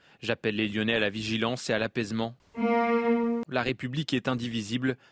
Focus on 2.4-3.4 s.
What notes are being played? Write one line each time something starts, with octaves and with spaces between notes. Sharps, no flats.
A#3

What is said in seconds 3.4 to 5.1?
La République est indivisible.